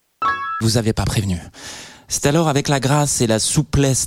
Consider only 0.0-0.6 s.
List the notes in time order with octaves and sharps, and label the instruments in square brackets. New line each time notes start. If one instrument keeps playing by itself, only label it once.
[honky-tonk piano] E6
C#6
G#6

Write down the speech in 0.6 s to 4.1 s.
vous avait pas prévenu. C'est alors avec la grâce et la souplesse